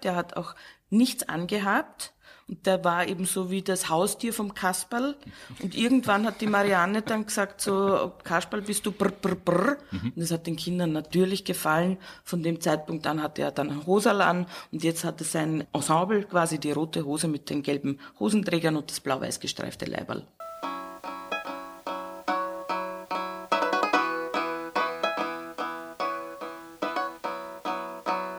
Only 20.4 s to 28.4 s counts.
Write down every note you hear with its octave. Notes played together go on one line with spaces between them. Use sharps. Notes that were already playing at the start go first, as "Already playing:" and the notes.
Already playing: E5
F#3 C#4 E4
F#3 C#4 E4
E5 G#5
F#3 C#4 E4
F#3 C#4 E4
F#3 E4 C#5 F#5
F#3 E4
F#3 E4
F#3 E4 B4 E5
B4 E5
F#4 B4
G#4
E3 B3 E4 F#4 B4
E3 B3 E4
E3 B3 E4 F#4 B4
E5 G#5
E3 B3 E4
E3 B3 E4
E3 B3 E4 C#5 F#5
E3 B3 E4
E3 B3 E4 B4 E5
C#5 F#5
F#3 B3 E4
F#3 B3 E4
F#3 B3 E4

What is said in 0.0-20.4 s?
Der hat auch nichts angehabt. Und der war eben so wie das Haustier vom Kasperl. Und irgendwann hat die Marianne dann gesagt, so, Kasperl, bist du brr, brr, brr. Und das hat den Kindern natürlich gefallen. Von dem Zeitpunkt an hatte er dann ein Hosal an. Und jetzt hat er sein Ensemble, quasi die rote Hose mit den gelben Hosenträgern und das blau-weiß gestreifte Leiberl.